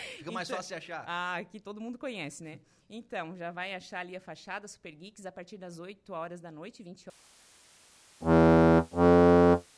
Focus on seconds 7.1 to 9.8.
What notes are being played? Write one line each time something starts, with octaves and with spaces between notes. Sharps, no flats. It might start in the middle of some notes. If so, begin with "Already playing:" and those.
E2
F2